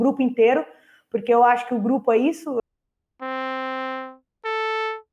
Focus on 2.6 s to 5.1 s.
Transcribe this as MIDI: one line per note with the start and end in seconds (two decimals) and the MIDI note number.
3.23 4.16 60
4.45 4.97 69